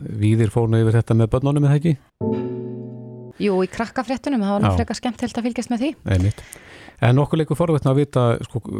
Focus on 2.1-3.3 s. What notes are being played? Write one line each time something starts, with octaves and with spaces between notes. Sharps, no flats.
B2 A3 C4 A4